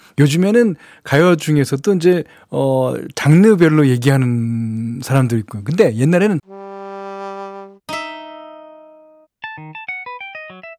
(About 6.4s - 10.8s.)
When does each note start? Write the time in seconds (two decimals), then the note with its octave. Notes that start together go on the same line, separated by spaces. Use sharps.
6.46 G3
7.89 D#4 E5
9.44 A5
9.58 D#3
9.75 A5
9.89 F#5
10.06 B4
10.21 G5
10.35 D#5
10.50 F#3
10.63 E5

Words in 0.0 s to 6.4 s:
요즘에는 가요 중에서도 이제 어 장르별로 얘기하는 사람도 있고. 근데 옛날에는